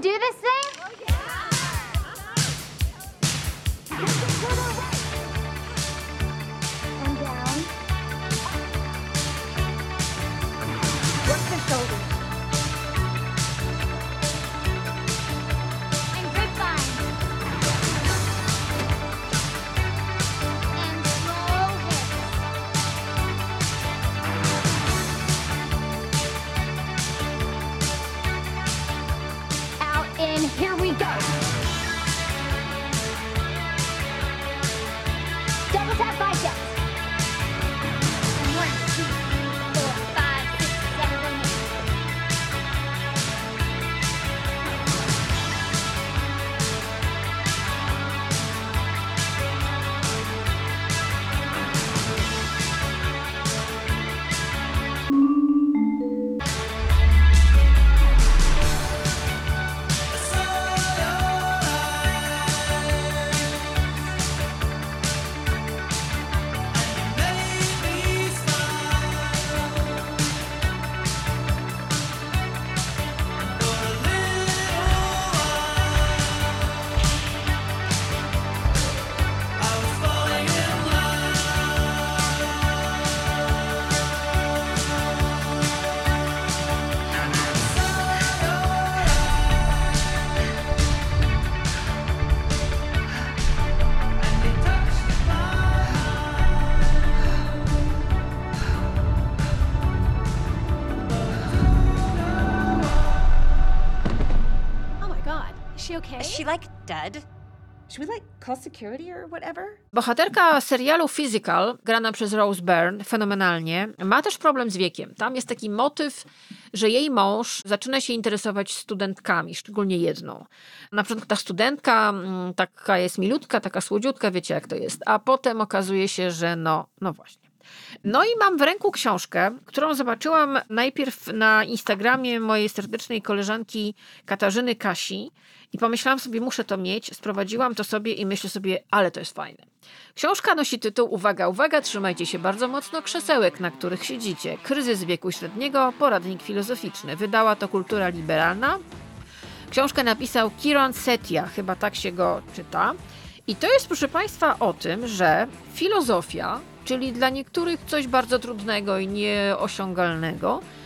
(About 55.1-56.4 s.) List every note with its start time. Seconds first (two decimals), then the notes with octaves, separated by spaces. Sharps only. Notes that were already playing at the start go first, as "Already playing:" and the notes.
Already playing: C#4
55.22 D4
55.49 D4
55.75 A3
56.00 B4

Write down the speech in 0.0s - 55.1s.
do this thing? And